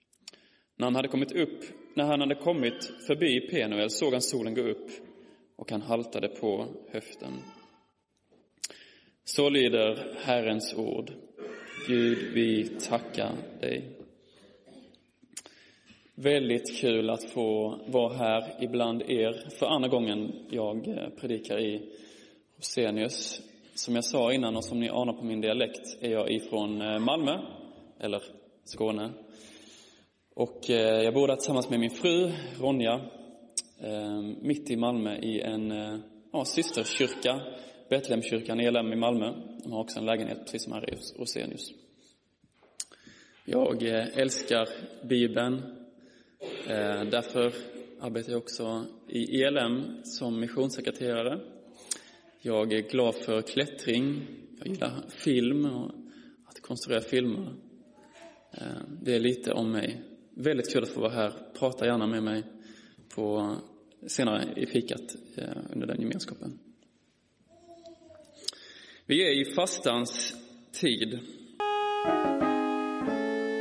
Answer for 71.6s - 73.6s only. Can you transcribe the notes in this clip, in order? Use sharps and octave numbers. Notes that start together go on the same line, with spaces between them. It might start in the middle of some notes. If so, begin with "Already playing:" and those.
Already playing: G#4
E4
D#4 F#4
C#4 E4
C4 D#4 G#4
C4
A3 C#4 A4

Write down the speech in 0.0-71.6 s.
När han hade kommit upp, när han hade kommit förbi Penuel såg han solen gå upp och han haltade på höften. Så lyder Herrens ord. Gud, vi tackar dig. Väldigt kul att få vara här ibland er för andra gången jag eh, predikar i Rosenius. Som jag sa innan och som ni anar på min dialekt är jag ifrån eh, Malmö, eller Skåne. Och eh, jag bor där tillsammans med min fru Ronja, ehm, mitt i Malmö i en eh, ja, systerkyrka, Betlehemkyrkan ELM i Malmö. De har också en lägenhet precis som här i Rosenius. Jag eh, älskar Bibeln. Därför arbetar jag också i ELM som missionssekreterare. Jag är glad för klättring. Jag gillar film och att konstruera filmer. Det är lite om mig. Väldigt kul att få vara här. Prata gärna med mig på, senare i fikat eh, under den gemenskapen. Vi är i fastans tid